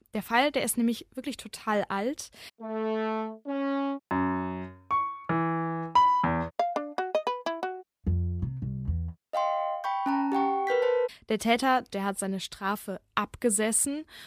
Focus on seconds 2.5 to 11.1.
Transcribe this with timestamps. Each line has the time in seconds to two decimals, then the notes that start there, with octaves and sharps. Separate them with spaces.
2.61 A3
3.46 C#4
4.11 F#2
4.91 C#6
5.29 E3
5.95 B5
6.24 E2
6.59 F5
6.76 D4
6.98 F#4
7.15 D#5
7.27 B4
7.46 E4
7.63 F#4
8.06 F2
8.42 C3
8.62 C2
8.87 E2
9.33 D#5 F5 G5 C6
9.84 G5 B5 C#6 G6
10.06 C#4 A5 A#5
10.32 G4 F#5 G5 C#6
10.67 A#4 B4 G6 B6
10.82 B4 C5 A5